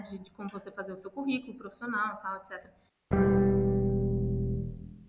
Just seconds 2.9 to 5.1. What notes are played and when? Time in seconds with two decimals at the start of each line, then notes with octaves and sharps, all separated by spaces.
3.11 E1 G3